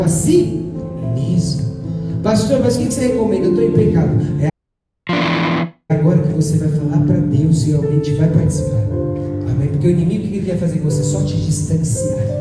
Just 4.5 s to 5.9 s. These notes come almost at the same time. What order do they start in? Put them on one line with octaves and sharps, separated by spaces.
F3 D4 B3 E3